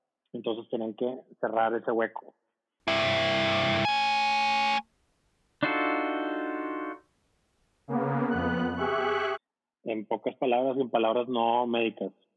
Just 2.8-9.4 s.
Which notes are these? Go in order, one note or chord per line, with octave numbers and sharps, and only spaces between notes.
G2 E4
A3 G#5
D4 D#4 F4 F#4 A4
C#3 A#3 B3
F2 B3 F#6
G4 G#4 E5 C#6 F#6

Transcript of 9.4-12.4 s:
En pocas palabras y en palabras no médicas,